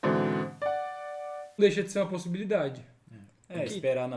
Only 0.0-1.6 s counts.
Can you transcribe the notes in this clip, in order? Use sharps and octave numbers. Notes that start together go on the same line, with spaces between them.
G#2 B2 D3 E3 C4
D5 F#5